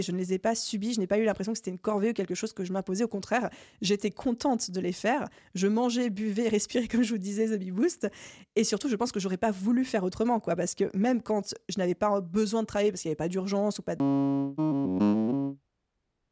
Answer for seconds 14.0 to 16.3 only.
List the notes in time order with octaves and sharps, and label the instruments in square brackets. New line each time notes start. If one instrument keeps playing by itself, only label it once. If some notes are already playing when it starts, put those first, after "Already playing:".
Already playing: [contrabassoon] C#3
D#3
C#3
F#2
G#2
A2
B2
C#3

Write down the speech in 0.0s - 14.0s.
Je ne les ai pas subies, je n'ai pas eu l'impression que c'était une corvée ou quelque chose que je m'imposais. Au contraire, j'étais contente de les faire. Je mangeais, buvais, respirais, comme je vous disais, The Bee Boost. Et surtout, je pense que j'aurais pas voulu faire autrement, quoi, parce que même quand je n'avais pas besoin de travailler, parce qu'il n'y avait pas d'urgence ou pas de